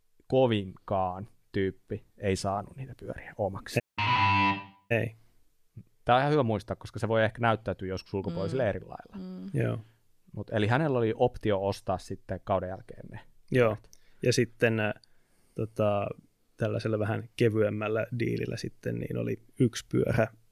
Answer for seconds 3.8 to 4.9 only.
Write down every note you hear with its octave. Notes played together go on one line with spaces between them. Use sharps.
G#2
B2
G2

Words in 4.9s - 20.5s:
Ei. Tämä on ihan hyvä muistaa, koska se voi ehkä näyttäytyä joskus ulkopuolisille mm. eri lailla. Mm. Joo. Mut, eli hänellä oli optio ostaa sitten kauden jälkeen ne. Joo, ja sitten äh, tota, tällaisella vähän kevyemmällä diilillä sitten niin oli yksi pyörä